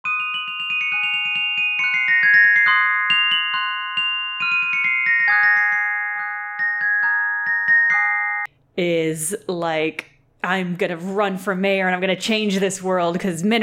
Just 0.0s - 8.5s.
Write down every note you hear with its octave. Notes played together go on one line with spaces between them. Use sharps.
C6 D#6 F#6 D#7
F7
F#7
F7
F7
D#7
C#7
G#5 D#6 F#6 D#7
F7
F7
D#7
F7
D#7
C6 F#6 C#7
C7
A#6
G#6
A#6
A#6
C7
C6 D#6 F#6
F7
F#7
C6 F#6
F7
C6 F6 D#7
D#7
D#7
C#7
C7
A#6
A#6
G#5 D#6 F#6 G#6
A#6
C7
C7
G#5 D#6 F#6
A#6
G#6
A#5 D#6 F#6 G#6
A#6
A#6
G#5 D#6 F#6 C7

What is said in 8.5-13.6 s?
is like I'm gonna run for mayor and I'm gonna change this world because men